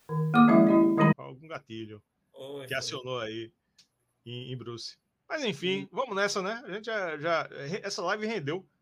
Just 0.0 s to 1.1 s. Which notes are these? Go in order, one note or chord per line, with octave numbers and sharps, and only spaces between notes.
D#3
A#3 G#4 D6
F3 G#3 C#4 E4 E5
E4 G4 D#5
D#3 G3 G#3 D#4 G#4 A#5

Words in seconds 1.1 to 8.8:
Algum gatilho Oi, que acionou aí em, em Bruce. Mas enfim, Sim. vamos nessa, né? A gente já, já essa live rendeu.